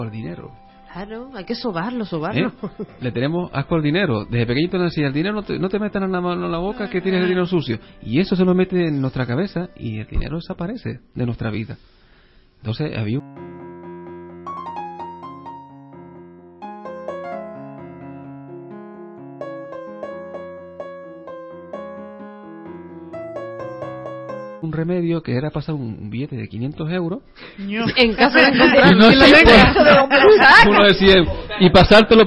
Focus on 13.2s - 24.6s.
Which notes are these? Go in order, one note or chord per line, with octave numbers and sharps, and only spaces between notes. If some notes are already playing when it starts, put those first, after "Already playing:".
Already playing: C#3
F2
F2
F2
F2
F2
C#6
F2 C6
A#5
F2 G#5
F2 A#5
C#3 C6
C#3 A#5
C#3
F2
F2
F3
G#3 G#5
F2 C5
F2 C#5
F5
G#3 E5
C#3
F2
C#3
C#3
F3
G#3
F3
C#3
E3 C#5
E3
C5
G#3
C#5
F2
F2 C#5
F2
F2 C#5
E3
E3 C5
F2
G#3 C#5
G#3
G#3
E3
F2
E3
A#2 E5
A#2 C#5
C2 C5
C2 C#5
C2 C#5
G#3 C5